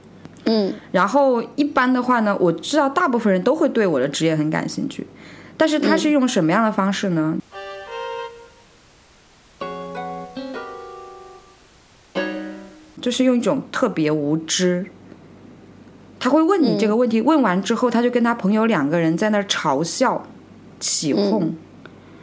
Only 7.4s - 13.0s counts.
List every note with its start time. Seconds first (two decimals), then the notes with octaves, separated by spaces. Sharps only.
7.52 G4 D5
7.88 A#4 C5
9.61 F2 F#4 G#4 C#5
9.95 B4 F#5
10.37 C4 C#4
10.54 F#4 G4 A#4 B4 D#5
12.15 G3 D#4 F#4 C#5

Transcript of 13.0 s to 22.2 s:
就是用一种特别无知。他会问你这个问题，问完之后，他就跟他朋友两个人在那儿嘲笑、起哄，